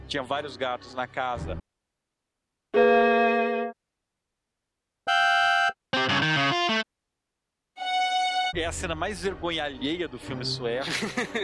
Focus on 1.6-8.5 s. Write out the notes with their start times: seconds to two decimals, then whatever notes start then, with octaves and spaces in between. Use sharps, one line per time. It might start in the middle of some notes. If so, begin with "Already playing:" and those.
2.74 A#3 G#4 B4 F5
5.08 F5 G5 E6 F#6 G6
5.93 C4 G4
6.09 G2 C#3
6.22 D#3
6.36 C#3
6.52 F4
6.69 A3
7.82 F#5